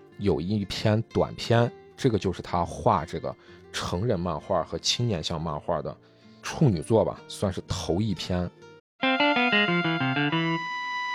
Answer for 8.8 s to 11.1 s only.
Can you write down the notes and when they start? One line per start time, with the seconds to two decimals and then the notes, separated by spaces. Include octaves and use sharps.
9.03 C4 F5
9.20 D4
9.36 B3
9.52 G#3
9.68 F3
9.84 E3
10.00 C3
10.16 D3
10.32 E3 B5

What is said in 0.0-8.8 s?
有一篇短篇，这个就是他画这个成人漫画和青年向漫画的。处女作吧，算是头一篇，